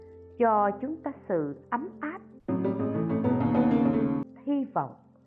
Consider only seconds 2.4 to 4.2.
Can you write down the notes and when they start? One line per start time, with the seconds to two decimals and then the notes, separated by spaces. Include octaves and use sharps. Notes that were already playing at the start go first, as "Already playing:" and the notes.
2.48 A1 F#3
2.64 A1 G3
2.79 A1 G#3
2.94 E3 A3
3.09 A1 A3
3.24 E1 B3
3.40 D#2
3.54 D#2 B3
3.70 C#3 A#3
3.85 D#2
3.93 A3
4.00 C#3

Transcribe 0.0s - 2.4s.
cho chúng ta sự ấm áp,